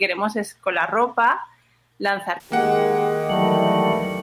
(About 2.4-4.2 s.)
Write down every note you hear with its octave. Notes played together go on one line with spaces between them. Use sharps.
D#3 G#3 A#3 G4 F#5
E3 F#3 G3 A3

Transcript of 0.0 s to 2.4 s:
queremos es con la ropa lanzar